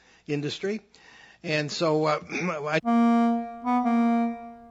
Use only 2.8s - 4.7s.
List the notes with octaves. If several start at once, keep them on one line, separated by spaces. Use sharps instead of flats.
A#3
B3
A#3